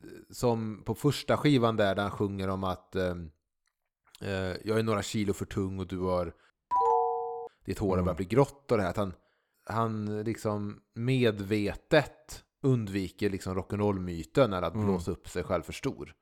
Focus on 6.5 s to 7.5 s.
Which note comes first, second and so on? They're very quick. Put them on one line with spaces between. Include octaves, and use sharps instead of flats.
B5 G5 A#4 A5 F#5